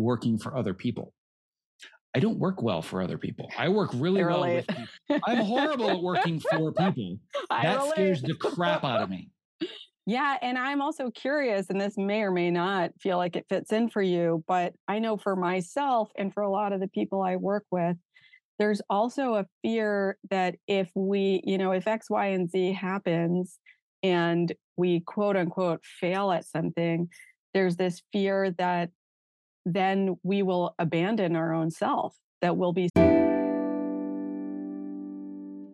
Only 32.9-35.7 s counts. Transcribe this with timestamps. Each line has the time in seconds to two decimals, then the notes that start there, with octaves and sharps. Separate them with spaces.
32.96 G3 B3 D4 E4 G4